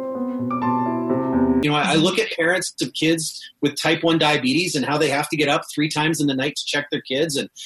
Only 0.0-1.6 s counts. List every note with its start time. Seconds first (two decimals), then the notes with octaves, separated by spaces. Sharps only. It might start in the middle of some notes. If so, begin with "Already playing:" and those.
Already playing: C4 C6
0.15 B3
0.39 B2
0.51 D6
0.62 B2 A5 C6
0.86 E4
1.10 C3
1.32 E2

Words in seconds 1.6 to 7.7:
You know, I, I look at parents of kids with type 1 diabetes and how they have to get up three times in the night to check their kids and